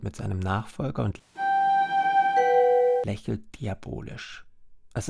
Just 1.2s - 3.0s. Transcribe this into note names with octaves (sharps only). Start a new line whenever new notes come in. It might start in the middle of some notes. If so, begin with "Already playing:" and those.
G5
B4 F#5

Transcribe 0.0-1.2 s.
mit seinem Nachfolger und